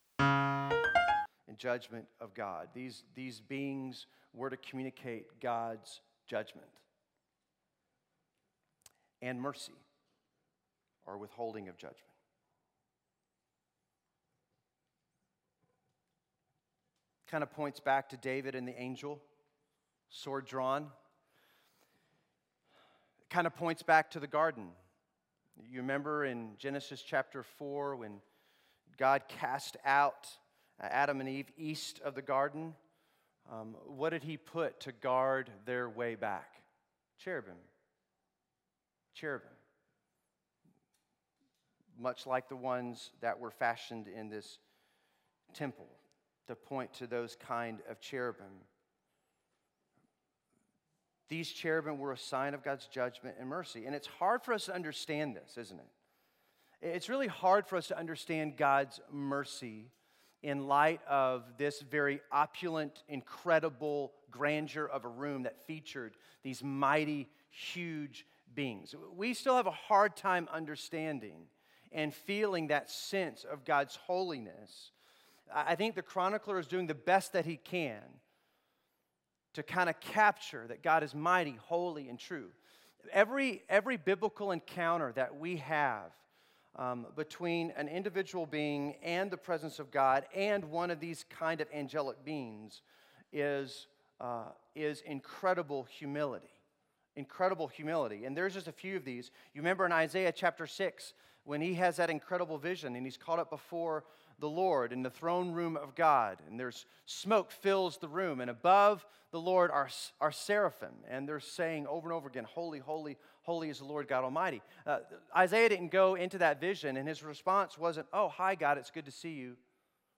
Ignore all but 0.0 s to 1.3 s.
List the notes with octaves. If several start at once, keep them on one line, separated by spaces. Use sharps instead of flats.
C#3
A#4
G6
F5
G#5